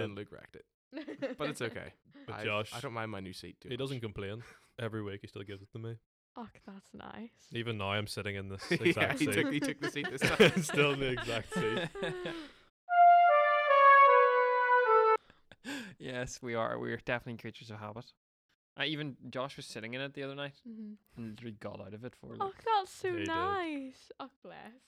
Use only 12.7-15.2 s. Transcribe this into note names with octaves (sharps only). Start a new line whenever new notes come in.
F5
D5
C#5
B4
A4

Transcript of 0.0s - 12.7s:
then Luke wrecked it. But it's okay. But I, Josh, I don't mind my new seat too. he doesn't complain. Every week he still gives it to me. oh, that's nice. Even now I'm sitting in this yeah, he seat. took he took the seat this time. still in the exact seat.